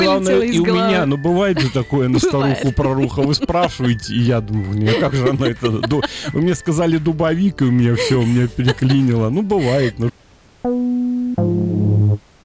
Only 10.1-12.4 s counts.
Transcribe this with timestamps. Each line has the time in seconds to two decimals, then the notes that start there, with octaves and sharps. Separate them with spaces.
10.65 B3
11.38 G#2 F3